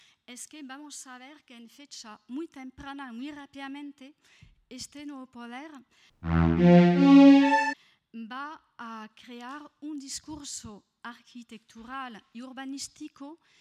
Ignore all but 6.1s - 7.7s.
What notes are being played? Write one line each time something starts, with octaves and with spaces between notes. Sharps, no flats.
E2
F3
C#4
A5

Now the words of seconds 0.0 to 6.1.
es que vamos a ver que en fecha muy temprana, muy rápidamente, este nuevo poder